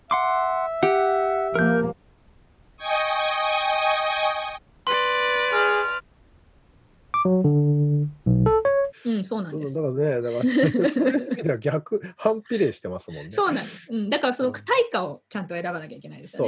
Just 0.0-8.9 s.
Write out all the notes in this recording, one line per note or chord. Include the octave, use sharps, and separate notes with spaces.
E5 F#5 C6 D6
G4 F#5
F3 A#3 A#4 G6
D#5 G5 G#5 C#6 D#6
B4 D5 C6
G#4 F6
D6
F#3
D3
B1
A4
C#5